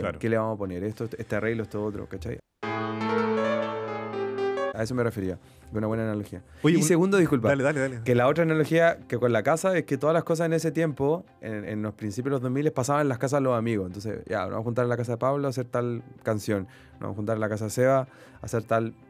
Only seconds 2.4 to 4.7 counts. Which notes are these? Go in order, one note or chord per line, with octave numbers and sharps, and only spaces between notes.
A2 G#4
A3 A4
A#4
A4
A2 C#5
D5
C#5
A4
A2
G#4
C4 G4
G4
C#5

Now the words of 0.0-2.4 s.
Claro. ¿Qué le vamos a poner? Esto, este arreglo, esto otro, ¿cachai?